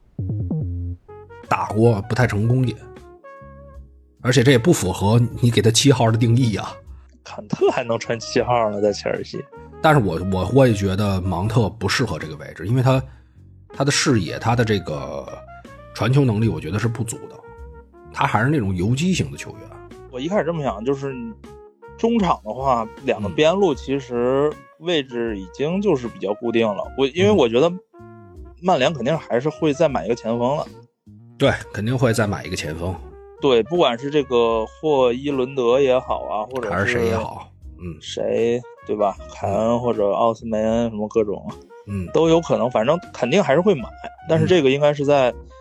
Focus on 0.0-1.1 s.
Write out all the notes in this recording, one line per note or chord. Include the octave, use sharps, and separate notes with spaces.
F#2
G#2
F2
D#3
F2